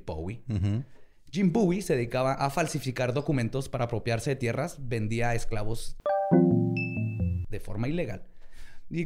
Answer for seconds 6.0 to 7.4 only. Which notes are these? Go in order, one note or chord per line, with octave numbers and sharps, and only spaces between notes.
D5 G5
E3 F#3 C4 F4
A#2
E7
A2
F2